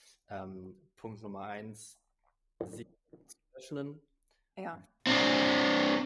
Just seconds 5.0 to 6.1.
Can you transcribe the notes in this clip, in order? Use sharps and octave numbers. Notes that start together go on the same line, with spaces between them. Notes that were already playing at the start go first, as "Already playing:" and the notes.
C4 D4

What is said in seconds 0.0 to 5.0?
Ähm, Punkt Nummer eins, sich zu öffnen. Ja.